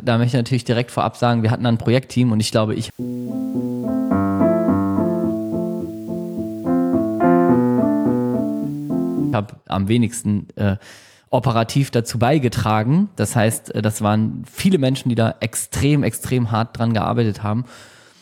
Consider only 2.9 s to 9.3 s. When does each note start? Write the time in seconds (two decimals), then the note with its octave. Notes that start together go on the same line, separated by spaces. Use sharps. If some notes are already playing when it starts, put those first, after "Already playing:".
2.99 B2
3.27 A3 C4
3.54 B2
3.83 A3 C4
4.11 G2
4.39 F3 A3 E4
4.68 G2
4.96 F3 A3 E4
5.23 A2
5.52 F3 A3
5.80 A2
6.08 F3 A3
6.37 A2
6.64 F3 C4 F4
6.93 A2
7.20 F3 C4 F4
7.49 B2
7.78 A3 D4
8.05 B2
8.33 A3 D4
8.62 D3
8.90 F3 A3 C4 F4
9.17 D3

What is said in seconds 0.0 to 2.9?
Da möchte ich natürlich direkt vorab sagen, wir hatten ein Projektteam und ich glaube, ich